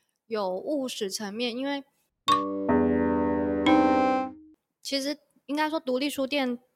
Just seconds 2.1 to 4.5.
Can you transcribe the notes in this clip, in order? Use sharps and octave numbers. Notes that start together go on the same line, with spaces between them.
G2 C#6 D6
E2
C4 D#4